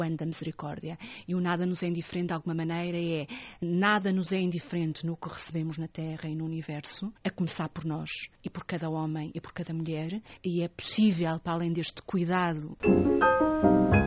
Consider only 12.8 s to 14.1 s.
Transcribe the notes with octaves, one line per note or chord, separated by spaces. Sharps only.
F#1 G2 C4 F4 G#4 E7
C#4 F4 G#4
C5 A5 D#6 G6
D#4
B1 G3 C4 D#4 F5
C#2 G#6 D#7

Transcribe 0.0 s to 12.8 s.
ano da misericórdia. E o nada nos é indiferente de alguma maneira é nada nos é indiferente no que recebemos na Terra e no universo, a começar por nós e por cada homem e por cada mulher, e é possível, para além deste cuidado